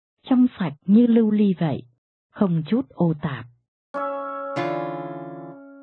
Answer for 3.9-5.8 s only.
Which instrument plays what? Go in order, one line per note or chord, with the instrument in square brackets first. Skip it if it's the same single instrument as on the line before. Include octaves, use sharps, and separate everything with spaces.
[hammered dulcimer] C#4 C#5 E5
[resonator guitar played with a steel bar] D3 E3 F4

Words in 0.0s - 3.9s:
trong sạch như lưu ly vậy, không chút ô tạp.